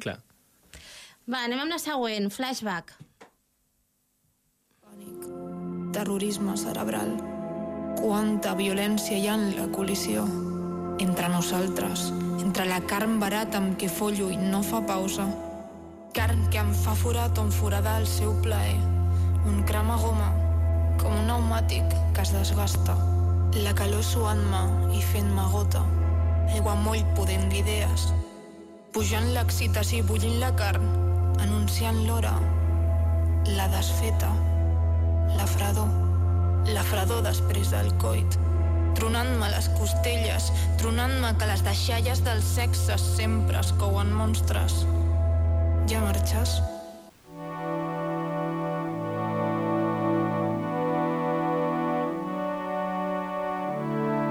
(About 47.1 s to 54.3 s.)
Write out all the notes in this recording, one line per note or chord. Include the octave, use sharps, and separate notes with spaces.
E3 D4 F#4
A2 E3 D4 F#4
E3 B3 D4 F#4
F#3 D4 F#4
D3 A3 E4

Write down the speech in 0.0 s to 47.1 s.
Clar. Va, anem amb la següent, flashback. terrorisme cerebral. Quanta violència hi ha en la col·lisió. Entre nosaltres, entre la carn barata amb què follo i no fa pausa. Carn que em fa forat on foradar el seu plaer. Un crema goma, com un pneumàtic que es desgasta. La calor suant-me i fent-me gota. Aigua moll podent d'idees. Pujant l'excitació i bullint la carn, anunciant l'hora. La desfeta, la fredor, la fredor després del coit, tronant-me les costelles, tronant-me que les deixalles del sexe sempre es couen monstres. Ja marxes?